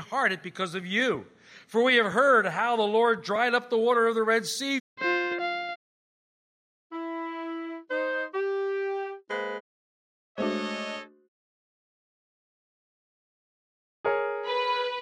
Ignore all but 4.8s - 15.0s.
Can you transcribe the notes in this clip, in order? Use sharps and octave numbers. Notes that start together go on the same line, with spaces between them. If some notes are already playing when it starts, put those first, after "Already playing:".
F4 C5
F5
E4
D#4 C5
G4
G#3 A#3 B4 C5
G#3 A3 D4 F#4 A4 C5 C#5 D#5
G#4 A#4 C#5
B4